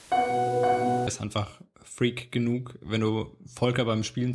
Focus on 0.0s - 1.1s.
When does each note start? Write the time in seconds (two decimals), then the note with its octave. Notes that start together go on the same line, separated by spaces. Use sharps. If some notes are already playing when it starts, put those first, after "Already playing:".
0.12 B3 F#5
0.29 B2
0.47 B3
0.63 B2 F#5
0.81 B2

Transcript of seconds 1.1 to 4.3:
ist einfach Freak genug. Wenn du Volker beim Spielen